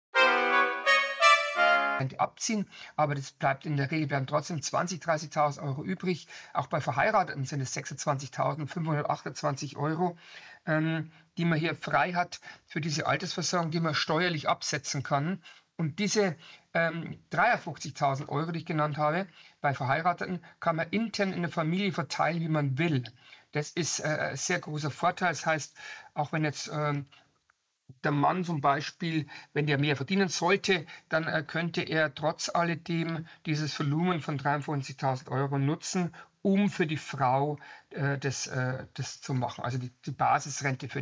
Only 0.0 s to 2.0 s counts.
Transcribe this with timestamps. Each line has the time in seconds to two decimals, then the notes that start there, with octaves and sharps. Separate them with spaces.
0.14 B3 E4 G4 A#4 C5
0.50 B4 C#5
0.85 C#5 D#5
1.20 D5 E5
1.55 G#3 C#4 F4 D#5 F5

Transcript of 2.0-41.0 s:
Rente abziehen, aber das bleibt in der Regel, bleiben trotzdem 20.000, 30.000 Euro übrig. Auch bei Verheirateten sind es 26.528 Euro, ähm, die man hier frei hat für diese Altersversorgung, die man steuerlich absetzen kann. Und diese ähm, 53.000 Euro, die ich genannt habe, bei Verheirateten, kann man intern in der Familie verteilen, wie man will. Das ist äh, ein sehr großer Vorteil. Das heißt, auch wenn jetzt ähm, der Mann zum Beispiel, wenn der mehr verdienen sollte, dann äh, könnte er trotz alledem dieses Volumen von 53.000 Euro nutzen, um für die Frau äh, das, äh, das zu machen. Also die, die Basisrente für